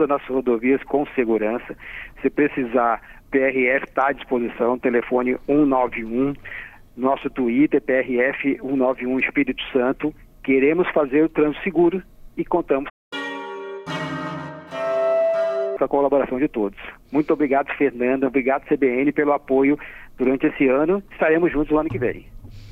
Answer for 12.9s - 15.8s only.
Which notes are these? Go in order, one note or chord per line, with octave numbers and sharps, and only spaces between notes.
G3 C#4 A#4
E2 D3 D#4
G2 C4 E5
G3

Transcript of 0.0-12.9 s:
as nossas rodovias com segurança. Se precisar, PRF está à disposição, telefone 191, nosso Twitter, PRF 191 Espírito Santo. Queremos fazer o trânsito seguro e contamos